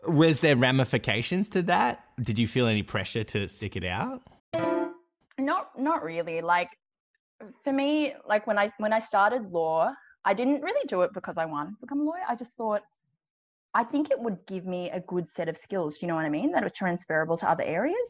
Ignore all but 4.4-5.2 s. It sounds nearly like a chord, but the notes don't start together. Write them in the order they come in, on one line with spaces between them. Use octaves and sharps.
E4 F3 D4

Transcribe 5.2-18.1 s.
Not not really. Like for me, like when I when I started law, I didn't really do it because I wanted to become a lawyer. I just thought I think it would give me a good set of skills. Do You know what I mean? That are transferable to other areas.